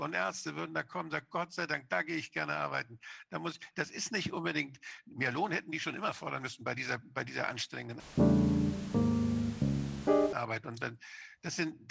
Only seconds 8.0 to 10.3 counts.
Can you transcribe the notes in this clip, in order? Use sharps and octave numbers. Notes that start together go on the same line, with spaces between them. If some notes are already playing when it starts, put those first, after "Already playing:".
E2 C#3 G3 A3 D4
D#2 G#2 A#3
C#2
D4 G4 G#4 D5 D#5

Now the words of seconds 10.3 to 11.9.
Arbeit. Und dann, das sind,